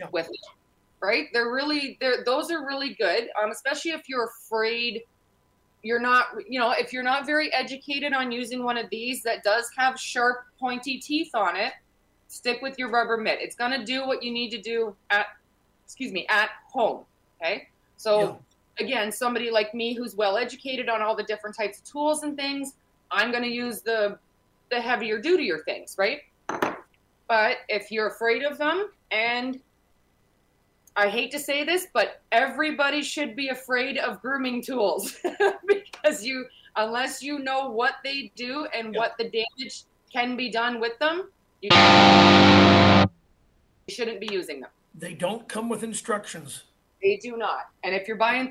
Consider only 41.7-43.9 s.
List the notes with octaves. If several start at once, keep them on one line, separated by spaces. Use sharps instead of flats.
G2 F3